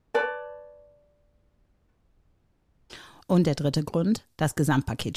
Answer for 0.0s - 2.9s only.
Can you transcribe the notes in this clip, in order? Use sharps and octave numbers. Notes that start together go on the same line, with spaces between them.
B4 C#5 D5 A5